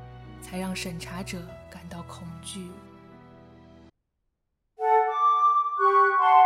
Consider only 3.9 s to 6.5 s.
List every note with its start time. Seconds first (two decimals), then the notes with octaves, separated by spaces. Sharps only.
4.79 A4 F#5
5.06 D6
5.78 G4 C#6 F#6
6.18 F#5 A5 C6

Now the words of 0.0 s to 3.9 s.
才让审查者感到恐惧。